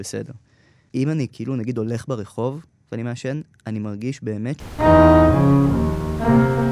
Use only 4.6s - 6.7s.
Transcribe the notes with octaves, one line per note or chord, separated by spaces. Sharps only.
E2 D#4
C#3 F3
D#2
C3 A#3